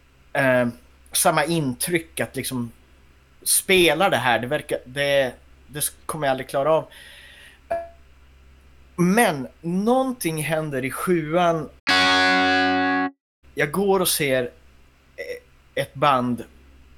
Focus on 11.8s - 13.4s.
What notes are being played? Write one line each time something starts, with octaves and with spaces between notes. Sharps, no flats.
C#4 F#4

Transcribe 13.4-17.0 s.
Jag går och ser eh, ett band